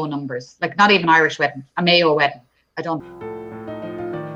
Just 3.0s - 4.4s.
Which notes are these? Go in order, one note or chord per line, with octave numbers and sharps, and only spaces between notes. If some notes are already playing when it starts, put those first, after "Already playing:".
Already playing: C2 F3
A2 A4
A2
D#4
F3 D#4
F4
D#3 D5